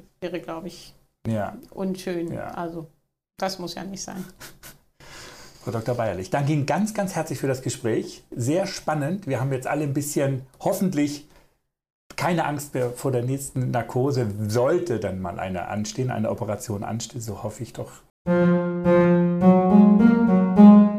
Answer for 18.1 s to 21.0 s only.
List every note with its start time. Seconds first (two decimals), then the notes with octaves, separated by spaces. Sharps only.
18.27 F3
18.85 F3
19.41 F#3
19.70 G#3
19.99 A#3
20.27 F#3
20.57 G#3